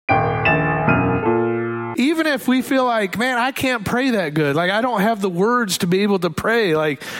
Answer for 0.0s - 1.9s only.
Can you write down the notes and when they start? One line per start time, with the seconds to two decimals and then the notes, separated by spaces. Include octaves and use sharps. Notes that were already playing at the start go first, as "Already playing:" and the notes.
0.09 D#1 G#1 G5 D7
0.45 D#1 A#1 A6 E7
0.87 E1 F#2 F6 D#7
1.23 A#2 A4